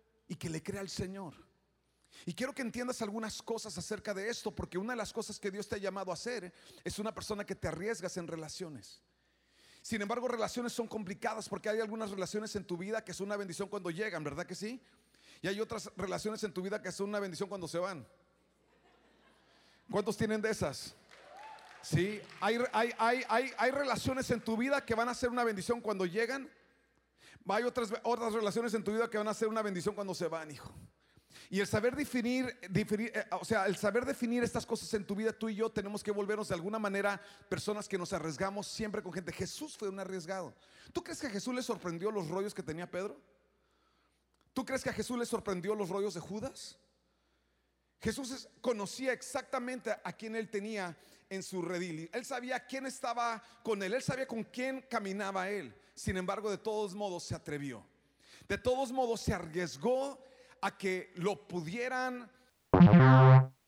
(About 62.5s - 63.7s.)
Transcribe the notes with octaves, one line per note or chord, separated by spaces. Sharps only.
F#2
F3
G#2
F3
C3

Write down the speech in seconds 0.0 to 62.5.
y que le cree al Señor. Y quiero que entiendas algunas cosas acerca de esto, porque una de las cosas que Dios te ha llamado a hacer es una persona que te arriesgas en relaciones. Sin embargo, relaciones son complicadas porque hay algunas relaciones en tu vida que son una bendición cuando llegan, ¿verdad que sí? Y hay otras relaciones en tu vida que son una bendición cuando se van. ¿Cuántos tienen de esas? Sí, hay, hay, hay, hay, relaciones en tu vida que van a ser una bendición cuando llegan. Hay otras, otras relaciones en tu vida que van a ser una bendición cuando se van, hijo. Y el saber definir, eh, o sea, el saber definir estas cosas en tu vida, tú y yo tenemos que volvernos de alguna manera personas que nos arriesgamos siempre con gente. Jesús fue un arriesgado. ¿Tú crees que a Jesús le sorprendió los rollos que tenía Pedro? ¿Tú crees que a Jesús le sorprendió los rollos de Judas? Jesús conocía exactamente a quién él tenía en su redil. Él sabía quién estaba con él, él sabía con quién caminaba él. Sin embargo, de todos modos se atrevió. De todos modos se arriesgó a que lo pudieran